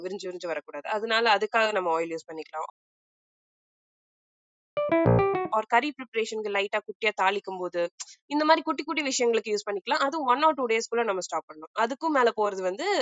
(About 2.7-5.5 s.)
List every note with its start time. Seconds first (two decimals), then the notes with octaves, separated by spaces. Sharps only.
4.77 D5
4.92 E4
5.06 A#1
5.19 G4
5.35 F#4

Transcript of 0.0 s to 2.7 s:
விரிஞ்சு விரிஞ்சு வரக்கூடாது. அதனால அதுக்காக நம்ம ஆயில் யூஸ் பண்ணிக்கலாம்.